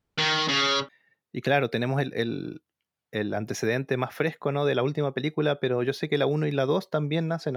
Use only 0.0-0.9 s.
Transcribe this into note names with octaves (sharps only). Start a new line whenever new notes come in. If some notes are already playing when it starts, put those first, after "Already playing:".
D#3
C#3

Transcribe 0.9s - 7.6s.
Y claro, tenemos el, el antecedente más fresco ¿no? de la última película, pero yo sé que la 1 y la 2 también nacen